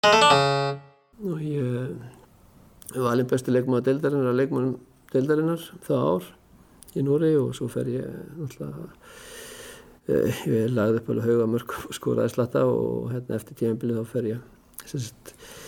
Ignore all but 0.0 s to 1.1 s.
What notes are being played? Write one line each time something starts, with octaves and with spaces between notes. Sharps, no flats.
G#3
A3
D4
C#3